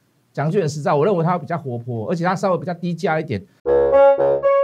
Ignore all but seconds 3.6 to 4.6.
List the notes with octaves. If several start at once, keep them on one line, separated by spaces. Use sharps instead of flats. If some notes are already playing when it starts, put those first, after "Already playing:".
C#2
C#4
C#2
C#5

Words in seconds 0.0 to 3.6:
讲句很实在，我认为它比较活泼，而且它稍微比较低价一点。